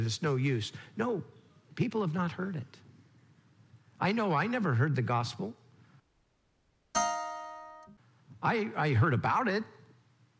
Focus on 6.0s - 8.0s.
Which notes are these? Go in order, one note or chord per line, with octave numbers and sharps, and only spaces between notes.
D#4 D#5 F5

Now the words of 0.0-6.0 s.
it, it's no use. No, people have not heard it. I know I never heard the gospel.